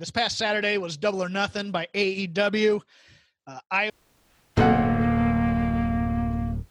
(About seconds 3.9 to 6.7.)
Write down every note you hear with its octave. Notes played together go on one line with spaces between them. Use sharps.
D1 B1 F#2 A2 A#3 A4 F#5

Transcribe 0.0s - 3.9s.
this past Saturday was Double or Nothing by AEW. Uh, I